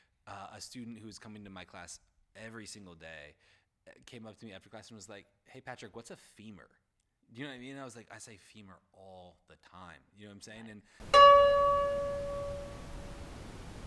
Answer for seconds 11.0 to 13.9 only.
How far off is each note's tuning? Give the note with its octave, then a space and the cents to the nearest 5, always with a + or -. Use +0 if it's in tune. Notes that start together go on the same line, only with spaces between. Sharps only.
C#5 +40